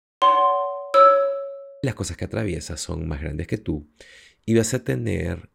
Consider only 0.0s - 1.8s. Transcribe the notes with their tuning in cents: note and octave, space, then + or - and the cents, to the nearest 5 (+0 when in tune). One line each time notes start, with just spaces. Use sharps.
C#5 +35 F#5 +15 C6 +0
C#5 +0 E6 +0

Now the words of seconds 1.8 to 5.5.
las cosas que atraviesas son más grandes que tú, y vas a tener,